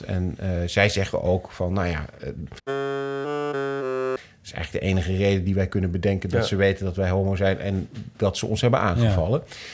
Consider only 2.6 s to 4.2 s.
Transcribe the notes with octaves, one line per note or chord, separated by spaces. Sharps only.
C#3
D3
C#3
C3